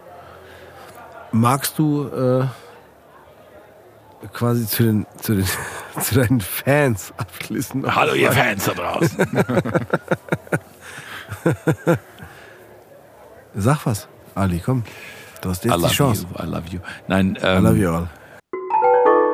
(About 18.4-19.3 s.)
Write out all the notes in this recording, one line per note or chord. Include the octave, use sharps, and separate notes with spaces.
F#4
A5 A#5
B4 G5
C#5 D5 G5
D#4 F4 A4 D#5 C#6 D6